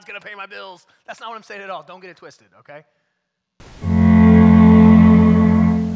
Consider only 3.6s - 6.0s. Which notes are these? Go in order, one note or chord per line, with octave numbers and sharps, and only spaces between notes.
F2 A3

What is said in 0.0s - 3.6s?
going to pay my bills. That's not what I'm saying at all. Don't get it twisted, okay?